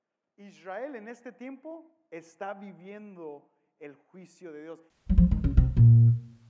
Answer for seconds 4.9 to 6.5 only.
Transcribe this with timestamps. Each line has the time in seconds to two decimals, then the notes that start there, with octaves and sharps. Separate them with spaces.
5.09 F#3
5.18 F3
5.31 D#3
5.44 C#3
5.57 C3
5.77 A#2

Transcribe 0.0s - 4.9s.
Israel en este tiempo está viviendo el juicio de Dios.